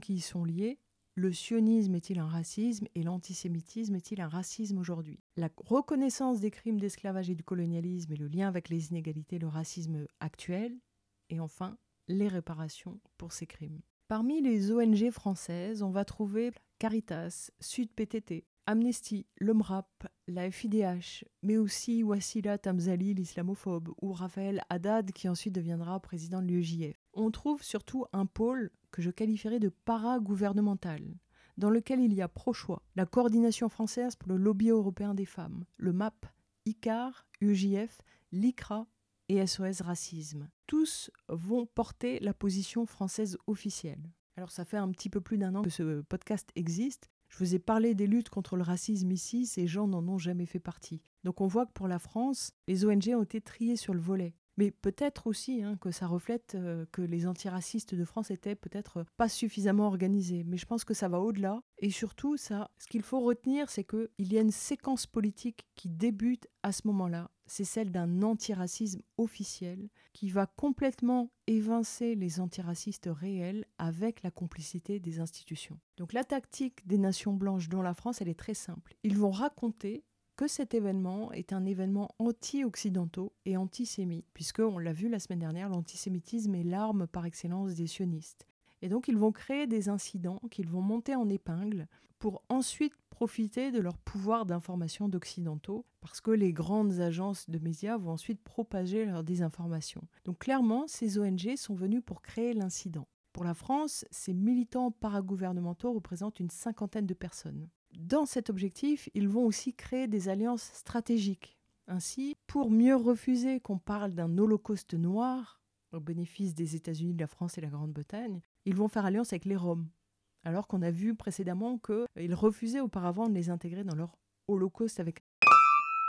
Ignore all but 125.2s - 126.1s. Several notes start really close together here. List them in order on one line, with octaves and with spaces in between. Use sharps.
D#7 D6 E6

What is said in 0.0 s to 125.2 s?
qui y sont liées, le sionisme est-il un racisme et l'antisémitisme est-il un racisme aujourd'hui? La reconnaissance des crimes d'esclavage et du colonialisme et le lien avec les inégalités le racisme actuel. Et enfin, les réparations pour ces crimes. Parmi les ONG françaises, on va trouver Caritas, Sud PTT, Amnesty, l'OMRAP, la FIDH, mais aussi Wassila Tamzali, l'islamophobe, ou Raphaël Haddad, qui ensuite deviendra président de l'UEJF. On trouve surtout un pôle que je qualifierais de para-gouvernemental, dans lequel il y a Prochoix, la coordination française pour le lobby européen des femmes, le MAP, ICAR, UJF, l'ICRA et SOS Racisme. Tous vont porter la position française officielle. Alors ça fait un petit peu plus d'un an que ce podcast existe. Je vous ai parlé des luttes contre le racisme ici, ces gens n'en ont jamais fait partie. Donc on voit que pour la France, les ONG ont été triées sur le volet. Mais peut-être aussi hein, que ça reflète euh, que les antiracistes de France étaient peut-être pas suffisamment organisés. Mais je pense que ça va au-delà. Et surtout, ça, ce qu'il faut retenir, c'est qu'il y a une séquence politique qui débute à ce moment-là. C'est celle d'un antiracisme officiel qui va complètement évincer les antiracistes réels avec la complicité des institutions. Donc la tactique des nations blanches, dont la France, elle est très simple. Ils vont raconter que cet événement est un événement anti-occidentaux et antisémite, puisque, on l'a vu la semaine dernière, l'antisémitisme est l'arme par excellence des sionistes. Et donc ils vont créer des incidents qu'ils vont monter en épingle pour ensuite profiter de leur pouvoir d'information d'occidentaux, parce que les grandes agences de médias vont ensuite propager leur désinformation. Donc clairement, ces ONG sont venus pour créer l'incident. Pour la France, ces militants paragouvernementaux représentent une cinquantaine de personnes. Dans cet objectif, ils vont aussi créer des alliances stratégiques. Ainsi, pour mieux refuser qu'on parle d'un holocauste noir, au bénéfice des États-Unis, de la France et de la Grande-Bretagne, ils vont faire alliance avec les Roms. Alors qu'on a vu précédemment qu'ils refusaient auparavant de les intégrer dans leur holocauste avec